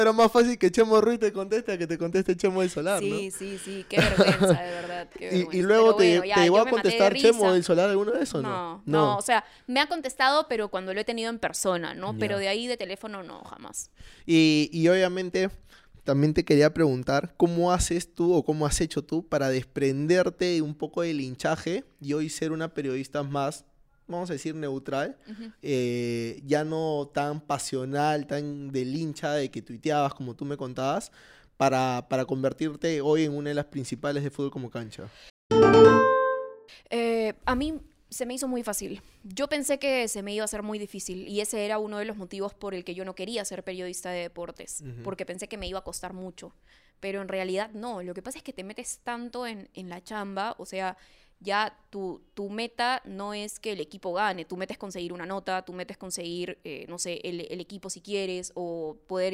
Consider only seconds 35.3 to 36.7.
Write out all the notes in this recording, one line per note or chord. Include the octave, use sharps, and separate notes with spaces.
A4
G4
A4
C5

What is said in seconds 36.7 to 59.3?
Eh, a mí se me hizo muy fácil. Yo pensé que se me iba a hacer muy difícil y ese era uno de los motivos por el que yo no quería ser periodista de deportes, porque pensé que me iba a costar mucho. Pero en realidad no, lo que pasa es que te metes tanto en, en la chamba, o sea, ya tu, tu meta no es que el equipo gane, tu meta es conseguir una nota, tu meta es conseguir, eh, no sé, el, el equipo si quieres, o poder